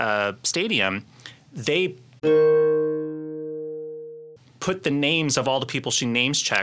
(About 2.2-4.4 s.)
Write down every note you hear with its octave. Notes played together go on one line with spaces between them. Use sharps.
D#3 C5 C#6